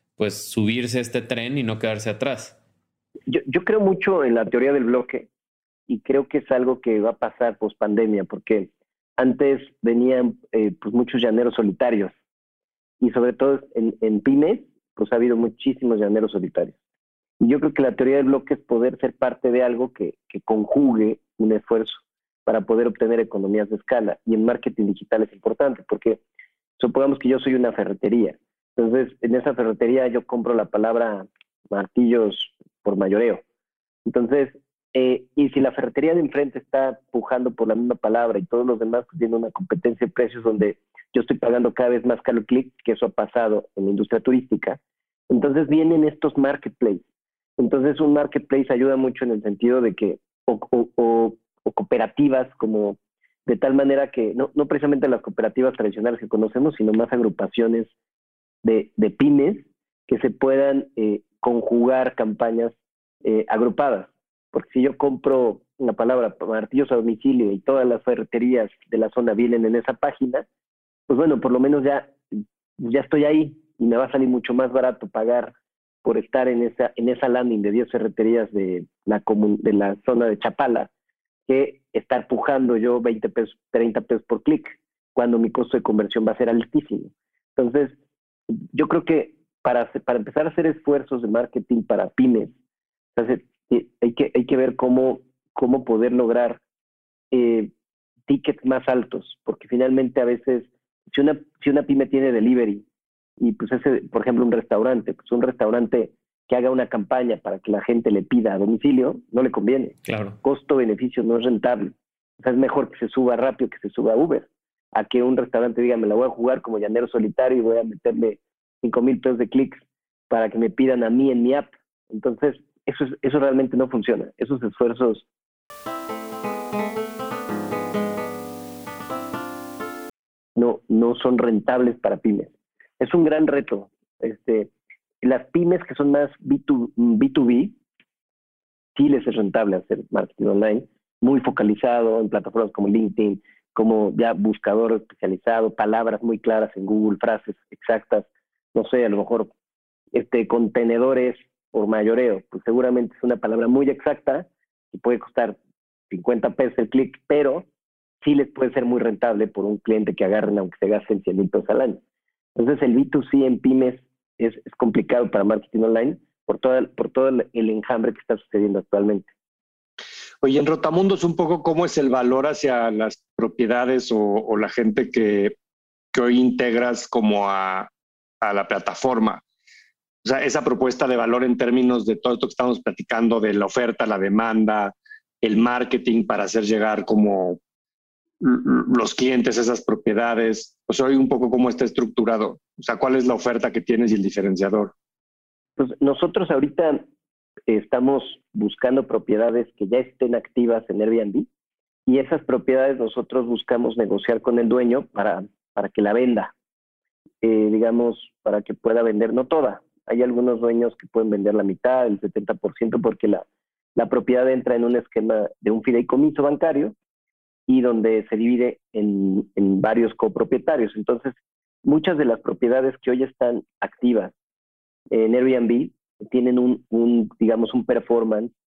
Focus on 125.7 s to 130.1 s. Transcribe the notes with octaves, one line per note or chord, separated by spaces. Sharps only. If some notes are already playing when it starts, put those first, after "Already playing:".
Already playing: D5
C4 E4
A3 C4
C4
G#3 B3
G#3
A3
A3
C4
B3 D4
G#2 F3
G#3 B3
G#3 B3
B3 D4
B3 D4
D4
C4 E4
D4 F4
F4 A4